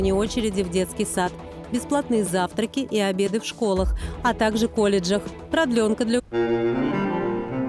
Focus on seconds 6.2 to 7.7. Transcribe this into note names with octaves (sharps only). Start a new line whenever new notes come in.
A#2
A#2
A#2
C3
D3
G3
F3
A#2
C3